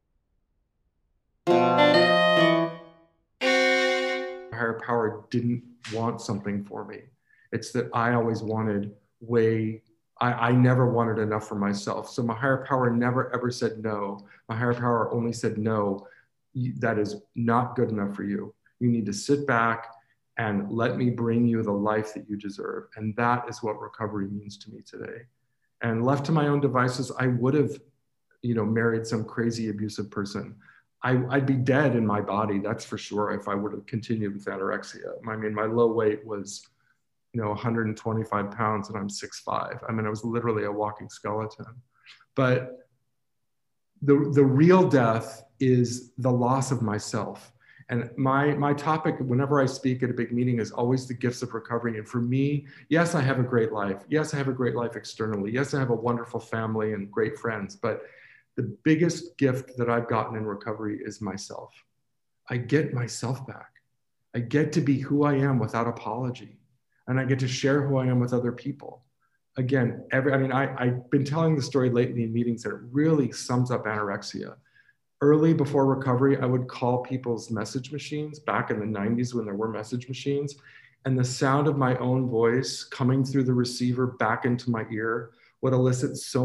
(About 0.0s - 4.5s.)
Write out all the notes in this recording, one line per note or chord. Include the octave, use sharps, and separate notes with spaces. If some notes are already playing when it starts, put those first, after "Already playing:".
B2 F3
D4
F3 D#5
E3 D5 C#6
C4 F#4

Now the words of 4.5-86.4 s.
higher power didn't want something for me. It's that I always wanted way, I, I never wanted enough for myself. So my higher power never ever said no. My higher power only said no, that is not good enough for you. You need to sit back and let me bring you the life that you deserve. And that is what recovery means to me today. And left to my own devices, I would have, you know, married some crazy abusive person. I, would be dead in my body, that's for sure, if I would have continued with anorexia. I mean, my low weight was, you know, 125 pounds and I'm 6'5. I mean, I was literally a walking skeleton. But the, the real death is the loss of myself and my my topic, whenever I speak at a big meeting, is always the gifts of recovery. And for me, yes, I have a great life. Yes, I have a great life externally. Yes, I have a wonderful family and great friends. But the biggest gift that I've gotten in recovery is myself. I get myself back. I get to be who I am without apology. And I get to share who I am with other people. Again, every I mean, I, I've been telling the story lately in meetings that it really sums up anorexia early before recovery, I would call people's message machines back in the 90s when there were message machines. And the sound of my own voice coming through the receiver back into my ear would elicit so